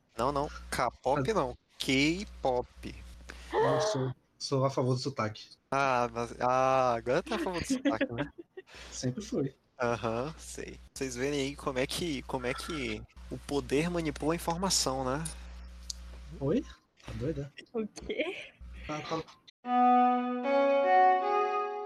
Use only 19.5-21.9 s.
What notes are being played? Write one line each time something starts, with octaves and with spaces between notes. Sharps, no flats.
B3
C#4
F#4
G#4